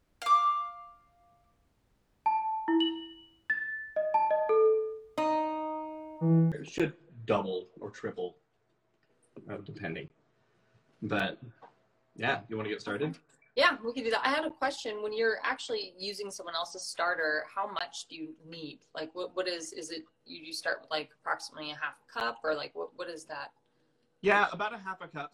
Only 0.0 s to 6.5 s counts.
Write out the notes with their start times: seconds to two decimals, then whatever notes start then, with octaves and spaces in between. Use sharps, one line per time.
0.22 F5 D6
2.26 A5
2.68 E4
2.80 F#7
3.50 A6
3.96 D#5
4.14 A5
4.31 D#5
4.49 A4
5.18 D#4
6.21 E3